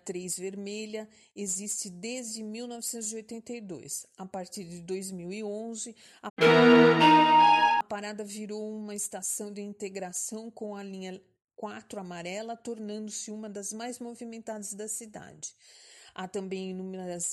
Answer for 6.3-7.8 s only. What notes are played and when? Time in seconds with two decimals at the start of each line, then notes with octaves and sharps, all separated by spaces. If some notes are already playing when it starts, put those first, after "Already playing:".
6.41 E3 B3 A#4 A#5
7.00 D#4 A#5
7.40 G#5